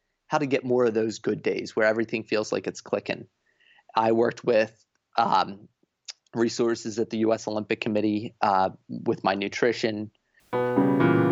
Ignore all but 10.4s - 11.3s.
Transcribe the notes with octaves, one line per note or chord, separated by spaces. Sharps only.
B2 B3
C#3 G3
A#2 E3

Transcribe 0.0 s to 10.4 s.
how to get more of those good days where everything feels like it's clicking. I worked with um, resources at the U.S. Olympic Committee uh, with my nutrition.